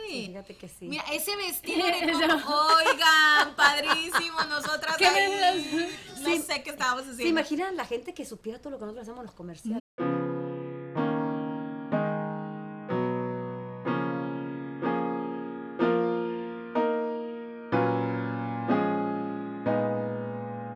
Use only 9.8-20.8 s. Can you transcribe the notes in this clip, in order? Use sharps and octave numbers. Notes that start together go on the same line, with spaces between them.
C#3 F3 B3
D#3 A#3 C#4
D#3 G#3 D#4
B2 F#3 B3
C#3 F3 A#3 C#4
F3 A#3 C#4 G#4
F3 A#3 F4 A#4
A#3 D#4 A#4
A#2 F#3 C#4 F4 B4
F3 G#3 C#4 G#4
A#2 G#3 B3 D#4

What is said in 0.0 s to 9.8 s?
sí, fíjate que sí. Mira, ese vestido como, oigan, padrísimo, nosotras ¿Qué ahí. No Sí. sé qué estábamos ¿Se haciendo. imaginan la gente que supiera todo lo que nosotros hacemos en los comerciales?